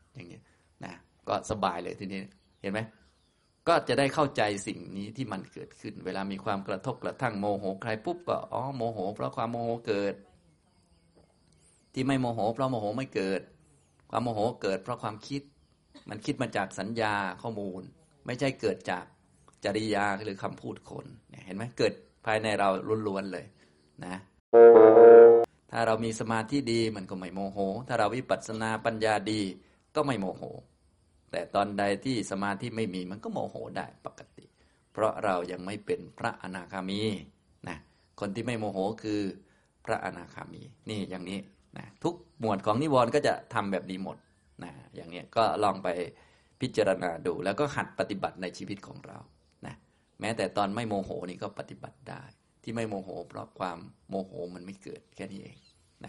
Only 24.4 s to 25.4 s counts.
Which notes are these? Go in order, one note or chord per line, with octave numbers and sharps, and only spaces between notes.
A#2
A2
A#2